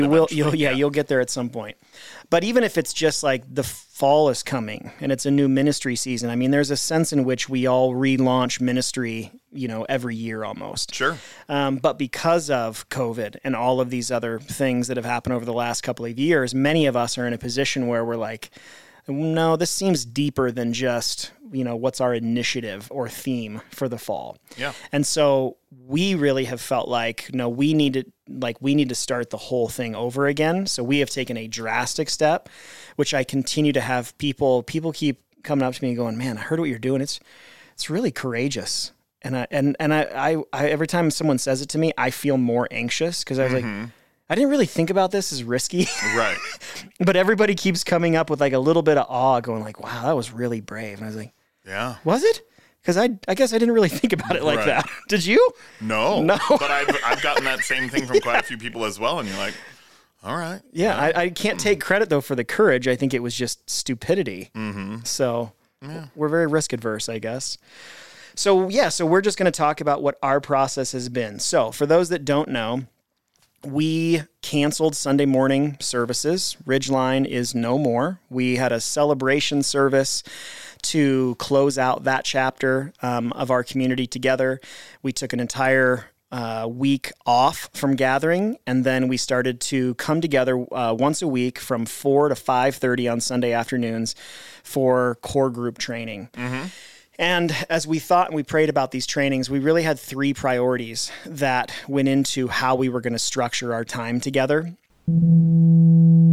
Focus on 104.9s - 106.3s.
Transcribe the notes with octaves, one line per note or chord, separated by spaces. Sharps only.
E3
E3